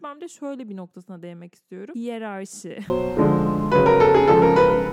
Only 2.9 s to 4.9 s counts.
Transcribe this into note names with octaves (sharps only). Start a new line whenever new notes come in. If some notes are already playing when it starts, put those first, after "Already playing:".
Already playing: B2 F#3 C5
D3 F3 G#3
C#3 F#3 B4
A#4
A4
G#4
C#3 F3 G#3 A4
A#4
B4
B4